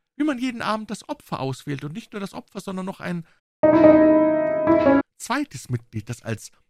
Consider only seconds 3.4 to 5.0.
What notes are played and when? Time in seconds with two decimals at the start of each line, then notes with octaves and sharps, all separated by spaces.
3.63 D#4
3.73 E4
3.84 D#4
4.67 E4
4.86 C#4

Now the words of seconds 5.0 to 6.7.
zweites Mitglied, das als